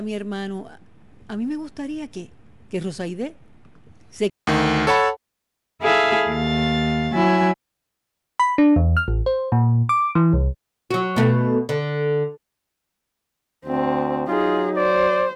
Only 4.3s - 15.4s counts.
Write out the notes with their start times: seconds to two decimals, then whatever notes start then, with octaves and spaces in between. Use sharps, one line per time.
4.47 D2 D#3
4.87 A4 C#5 F#5 A5 B5
5.82 E4 G#4 A4 E5 F5
6.28 D#2 F5 A6
7.13 F#3 E4 G#5
8.39 B5
8.58 D4
8.76 E2
8.97 F6
9.08 A1
9.26 C5
9.52 A#2
9.89 D6
10.15 E3
10.33 C2
10.91 F#3 F#4
11.16 B2 A3
11.69 D3
13.66 D2 C4
14.28 F#3 D#4 F4 G#4
14.77 C5 D5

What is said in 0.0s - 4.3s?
mi hermano, a mí me gustaría que, que Rosaide se